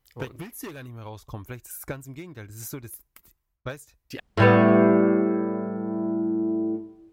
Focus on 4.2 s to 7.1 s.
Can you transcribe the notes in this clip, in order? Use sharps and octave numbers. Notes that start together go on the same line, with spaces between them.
A2 G3 B3